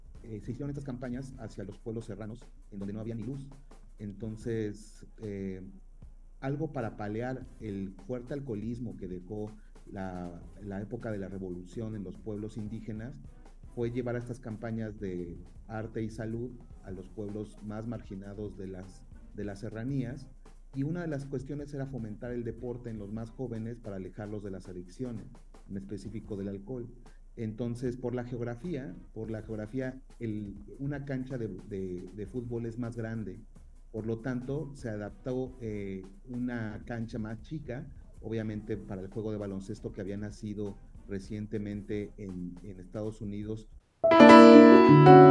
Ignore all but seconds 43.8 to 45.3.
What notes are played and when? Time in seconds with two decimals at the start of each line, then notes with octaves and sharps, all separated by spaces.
44.04 E5
44.11 E4
44.20 A#3 D4
44.29 E4
44.38 A#4
44.54 D4
44.72 F#4
44.89 D3
45.06 C#4 F#4